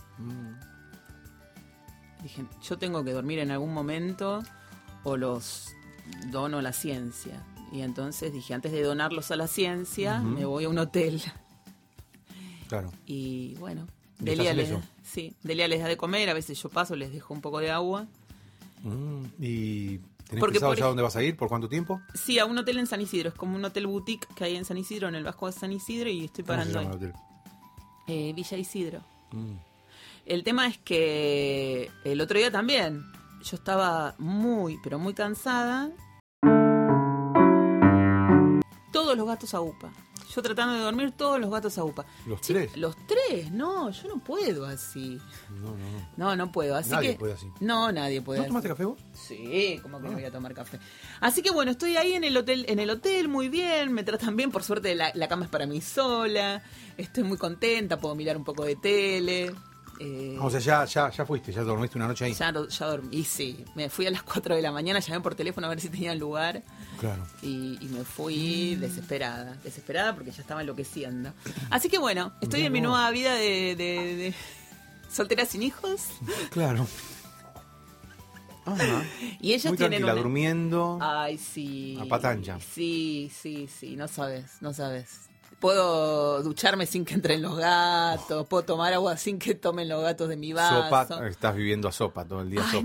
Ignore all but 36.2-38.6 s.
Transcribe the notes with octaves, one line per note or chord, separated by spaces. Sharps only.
D3 A3
C#3
F#3 C#4 E4
G2
D3 F#3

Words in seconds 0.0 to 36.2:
Mm. Dije, yo tengo que dormir en algún momento o los dono a la ciencia. Y entonces dije, antes de donarlos a la ciencia, me voy a un hotel. Claro. Y bueno, ¿Y Delia? Sí, Delia les da de comer, a veces yo paso, les dejo un poco de agua. Mm, ¿Y tenés Porque pensado por ya dónde vas a ir? ¿Por cuánto tiempo? Sí, a un hotel en San Isidro, es como un hotel boutique que hay en San Isidro, en el Vasco de San Isidro, y estoy ¿Cómo se parando llama el hotel? Eh, Villa Isidro. Mm. El tema es que el otro día también yo estaba muy, pero muy cansada.